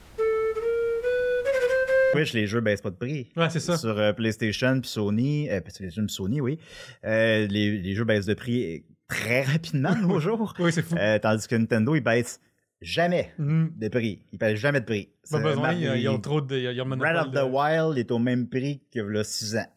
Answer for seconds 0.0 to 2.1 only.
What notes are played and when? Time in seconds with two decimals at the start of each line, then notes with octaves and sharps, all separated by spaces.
0.18 A4
0.55 A4
0.61 A#4
1.02 B4
1.45 C#5
1.53 C5
1.61 B4
1.69 C5
1.87 C5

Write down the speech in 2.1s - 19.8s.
Switch, les jeux baissent pas de prix. Ouais, c'est ça. Sur euh, PlayStation puis Sony, euh, PlayStation puis Sony, oui. Euh, les, les jeux baissent de prix très rapidement de nos jours. Oui, c'est fou. Euh, tandis que Nintendo, ils baissent jamais Mhm. de prix. Ils baissent jamais de prix. Pas besoin, Mar- il y a- il y a trop de. Breath of the de- Wild est au même prix que le 6 ans.